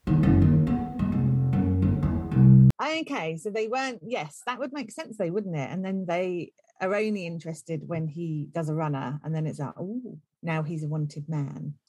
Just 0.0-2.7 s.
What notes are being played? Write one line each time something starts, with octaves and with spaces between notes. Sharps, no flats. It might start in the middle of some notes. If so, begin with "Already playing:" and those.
D#3
F#1
D#2
B3
G#3
F1
F#2
G1
E2
C2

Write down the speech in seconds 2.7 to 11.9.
Okay, so they weren't. Yes, that would make sense, though, wouldn't it? And then they are only interested when he does a runner, and then it's like, oh, now he's a wanted man.